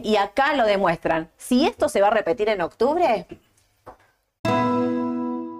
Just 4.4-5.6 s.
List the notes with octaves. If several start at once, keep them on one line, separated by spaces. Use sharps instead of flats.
B3 E4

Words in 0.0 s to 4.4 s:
y acá lo demuestran. Si esto se va a repetir en octubre,